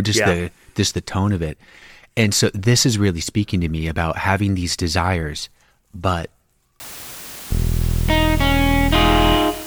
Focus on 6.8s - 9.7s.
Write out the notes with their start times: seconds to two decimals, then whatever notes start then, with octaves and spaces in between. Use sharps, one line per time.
7.50 E1
8.10 D#4
8.40 C#4
8.92 D#4 F4 G#4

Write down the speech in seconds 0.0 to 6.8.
just Yeah. the just the tone of it. And so this is really speaking to me about having these desires but